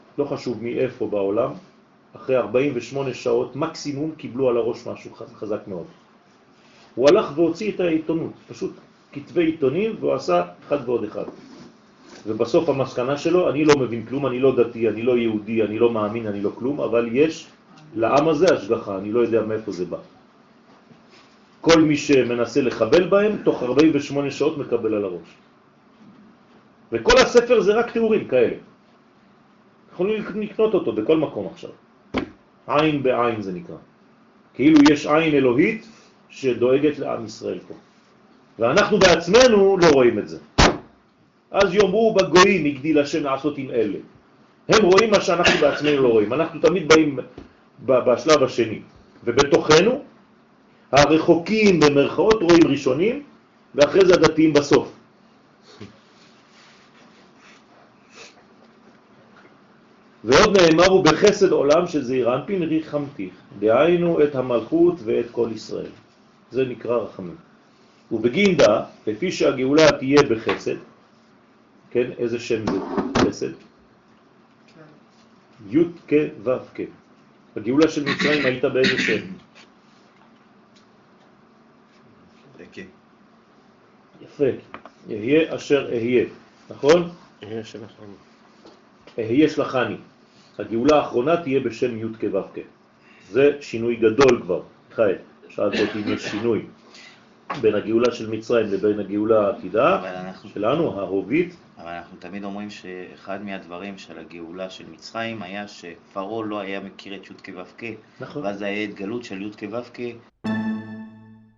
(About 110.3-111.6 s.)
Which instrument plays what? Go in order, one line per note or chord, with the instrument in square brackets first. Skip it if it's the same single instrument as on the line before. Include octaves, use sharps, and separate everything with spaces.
[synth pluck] A2 A3 A5 A6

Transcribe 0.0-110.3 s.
לא חשוב מאיפה בעולם, אחרי 48 שעות מקסימום קיבלו על הראש משהו חזק מאוד. הוא הלך והוציא את העיתונות, פשוט כתבי עיתונים, והוא עשה אחד ועוד אחד. ובסוף המסקנה שלו, אני לא מבין כלום, אני לא דתי, אני לא יהודי, אני לא מאמין, אני לא כלום, אבל יש לעם הזה השגחה, אני לא יודע מאיפה זה בא. כל מי שמנסה לחבל בהם, תוך 48 שעות מקבל על הראש. וכל הספר זה רק תיאורים כאלה. יכולים לקנות אותו בכל מקום עכשיו. עין בעין זה נקרא. כאילו יש עין אלוהית שדואגת לעם ישראל פה. ואנחנו בעצמנו לא רואים את זה. אז יאמרו בגויים הגדיל השם לעשות עם אלה. הם רואים מה שאנחנו בעצמנו לא רואים. אנחנו תמיד באים בשלב השני. ובתוכנו הרחוקים במרכאות רואים ראשונים, ואחרי זה הדתיים בסוף. ועוד נאמר הוא בחסד עולם של זעיר אנפין ריחמתיך, דהיינו את המלכות ואת כל ישראל. זה נקרא רחמים. ובגינדה, לפי שהגאולה תהיה בחסד, כן, איזה שם זה חסד? י' כ' ו' כ'. הגאולה של מצרים הייתה באיזה שם? יפה. אהיה אשר אהיה, נכון? אהיה שלחני. אהיה שלחני. הגאולה האחרונה תהיה בשם י' כ' ו' כ'. זה שינוי גדול כבר. מיכאל, שאלת אותי אם יש שינוי בין הגאולה של מצרים לבין הגאולה העתידה אנחנו... שלנו, ההובית. אבל אנחנו תמיד אומרים שאחד מהדברים של הגאולה של מצרים היה שפרעה לא היה מכיר את י' כ' ו' כ', נכון. ואז היה התגלות של י' כ' ו' כ'